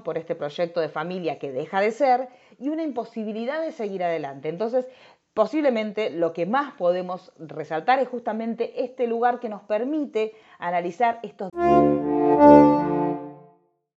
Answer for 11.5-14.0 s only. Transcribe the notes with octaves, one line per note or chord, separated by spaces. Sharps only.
D2 F4
D3 F3
D2 D4
D3 F3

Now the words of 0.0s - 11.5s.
por este proyecto de familia que deja de ser y una imposibilidad de seguir adelante. Entonces Posiblemente lo que más podemos resaltar es justamente este lugar que nos permite analizar estos